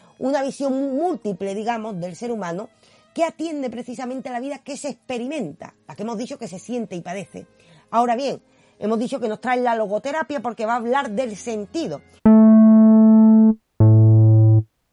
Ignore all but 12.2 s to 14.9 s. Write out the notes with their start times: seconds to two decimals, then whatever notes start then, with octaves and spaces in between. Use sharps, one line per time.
12.26 A3
13.80 A2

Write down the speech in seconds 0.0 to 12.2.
una visión múltiple, digamos, del ser humano, que atiende precisamente a la vida que se experimenta, la que hemos dicho que se siente y padece. Ahora bien, hemos dicho que nos trae la logoterapia porque va a hablar del sentido.